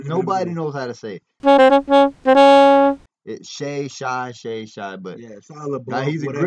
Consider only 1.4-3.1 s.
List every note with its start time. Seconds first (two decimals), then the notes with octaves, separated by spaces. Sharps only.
1.46 C#4
1.59 C4
1.70 C#4
1.90 C#4
2.27 C4
2.35 C#4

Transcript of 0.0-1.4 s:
Nobody knows how to say. It.